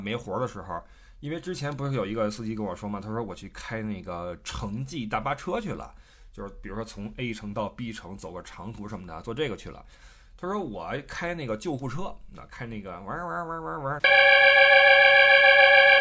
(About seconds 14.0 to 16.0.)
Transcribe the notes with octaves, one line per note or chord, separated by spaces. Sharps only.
C#5 G5